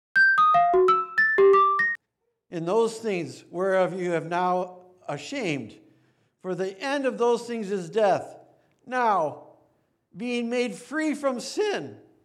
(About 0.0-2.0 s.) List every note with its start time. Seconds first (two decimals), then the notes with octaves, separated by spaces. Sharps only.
0.16 G6
0.38 D#6
0.54 F5
0.74 F#4
0.88 E6
1.18 A6
1.38 G4
1.53 D6
1.79 A#6